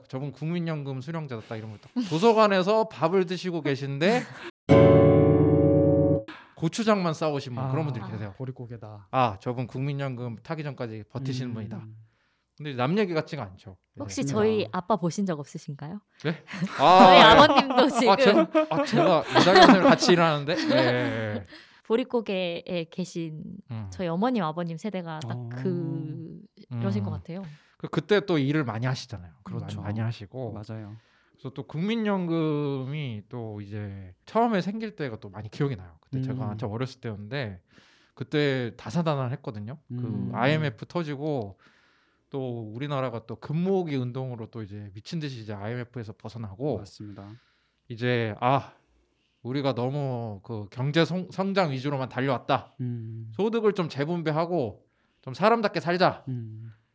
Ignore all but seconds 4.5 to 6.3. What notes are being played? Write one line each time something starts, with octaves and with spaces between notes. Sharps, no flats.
F#2 A#2 D3 D#3 F#3 G3